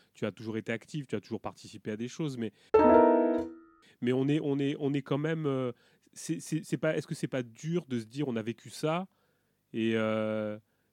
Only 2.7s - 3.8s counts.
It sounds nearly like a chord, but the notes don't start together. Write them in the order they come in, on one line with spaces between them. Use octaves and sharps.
A4 D#4 B3 E4 A#4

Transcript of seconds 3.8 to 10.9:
mais on est, on est, on est quand même. euh, c'est, c'est- c'est pas. Est-ce que c'est pas dur de se dire, on a vécu ça et euh,